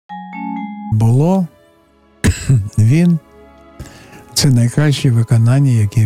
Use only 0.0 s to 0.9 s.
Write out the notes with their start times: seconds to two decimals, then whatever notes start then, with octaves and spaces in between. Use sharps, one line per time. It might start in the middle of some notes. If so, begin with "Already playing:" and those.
0.09 F#3 G#5
0.33 A3 C#4 A5
0.56 G#3 G#5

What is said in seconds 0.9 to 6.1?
було, він це найкраще виконання, яке